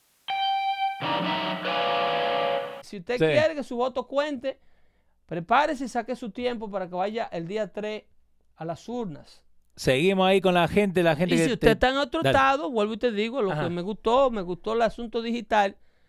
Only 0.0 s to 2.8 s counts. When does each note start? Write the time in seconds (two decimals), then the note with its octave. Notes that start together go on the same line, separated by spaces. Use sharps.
0.30 G5
1.02 C#3 E3 G3 D4 D#4
1.22 F#3 D#4 E5
1.65 B4 C#5 D5 F5 G#5